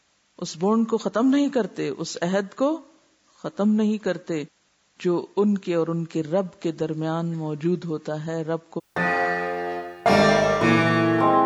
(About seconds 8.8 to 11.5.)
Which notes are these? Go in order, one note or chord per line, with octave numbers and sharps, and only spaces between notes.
F2 F3 D#6 E6 A6
G#1 G3 A3 A#3 F5
A#2 E3 F#3 E4
G#3 C4 A#4